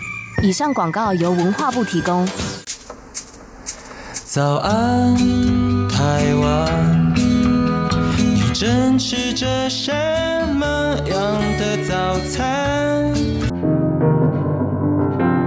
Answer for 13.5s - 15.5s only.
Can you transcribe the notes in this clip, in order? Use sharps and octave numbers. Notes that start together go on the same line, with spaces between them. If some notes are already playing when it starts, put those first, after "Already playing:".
Already playing: F2
C3 D#3 A#3 D#4
F2
C3 D#3 A#3 D#4
G1
G2 D3
G1
G2 D3
C2
C3 F3 C4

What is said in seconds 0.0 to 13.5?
以上广告由文化部提供。早安，台湾，你正吃着什么样的早餐？